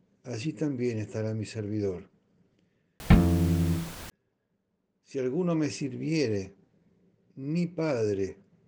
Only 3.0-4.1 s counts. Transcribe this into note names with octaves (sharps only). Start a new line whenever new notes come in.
F2 E3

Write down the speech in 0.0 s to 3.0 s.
allí también estará mi servidor.